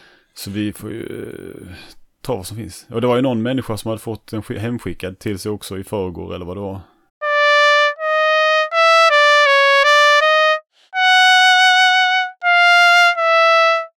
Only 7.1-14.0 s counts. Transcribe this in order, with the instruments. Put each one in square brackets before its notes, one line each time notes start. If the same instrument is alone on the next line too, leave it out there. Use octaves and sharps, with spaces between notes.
[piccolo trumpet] D5
D#5
E5
D5
C#5
D5
D#5
F#5
F5
E5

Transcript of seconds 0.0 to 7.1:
så vi får ju eh, ta vad som finns. Och det var ju någon människa som hade fått den sk- hemskickad till sig också i förrgår eller vad det var.